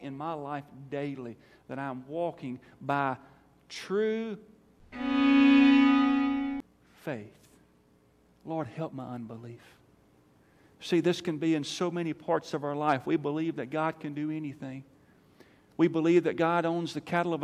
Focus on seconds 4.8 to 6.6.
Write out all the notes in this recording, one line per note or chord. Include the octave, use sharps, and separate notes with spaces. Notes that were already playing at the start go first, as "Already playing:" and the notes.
B3 C#4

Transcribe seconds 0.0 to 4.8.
in my life daily, that I'm walking by true